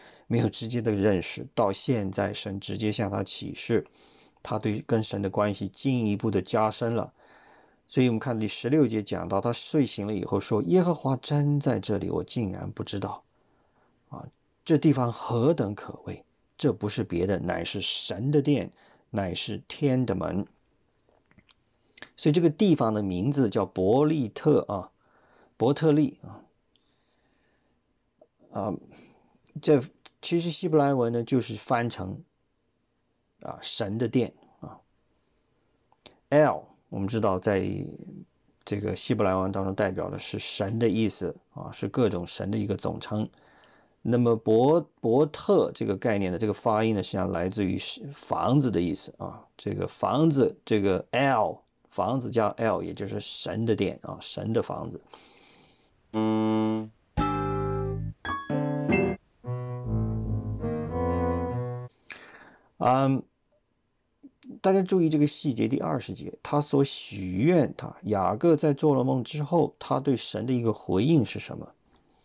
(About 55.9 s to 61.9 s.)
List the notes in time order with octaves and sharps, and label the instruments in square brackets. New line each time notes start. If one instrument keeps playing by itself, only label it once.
[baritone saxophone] A2
[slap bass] G#1 C4 D4 [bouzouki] A#3 G4 C5 [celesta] G#5 E6
[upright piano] C#6 G#6
D3 C4
D#1 E2 F#3 G3 C7 E7
[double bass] B2
A1
G#1
D#3 A#3
F2 B3
B2